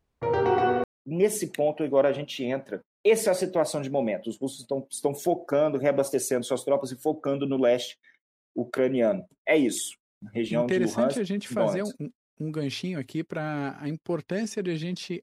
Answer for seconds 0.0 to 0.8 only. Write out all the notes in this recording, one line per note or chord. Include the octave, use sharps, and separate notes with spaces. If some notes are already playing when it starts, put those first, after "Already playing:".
A#2 A#4
G4
A#3
F#4
B3 F#4